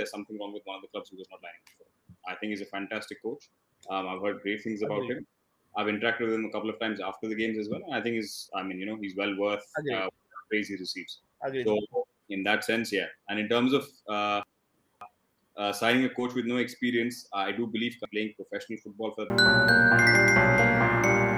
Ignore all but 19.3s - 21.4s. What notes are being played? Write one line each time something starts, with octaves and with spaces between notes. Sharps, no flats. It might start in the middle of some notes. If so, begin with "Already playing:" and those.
Already playing: A#2 G3 A#3
F#6
B1
A#3 G6
A#2
C7
B6
G3 C7
C7
B1
A#3 C7
A#2
G3 C#7